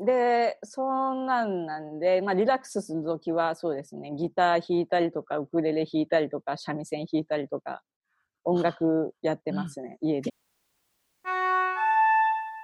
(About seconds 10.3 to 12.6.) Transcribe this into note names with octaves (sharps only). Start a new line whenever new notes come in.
F#4
A5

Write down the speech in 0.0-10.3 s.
で、そんなんなんで、まあ、リラックスするときは、そうですね、ギター弾いたりとか、ウクレレ弾いたりとか、三味線弾いたりとか、音楽やってますね、うん、家で。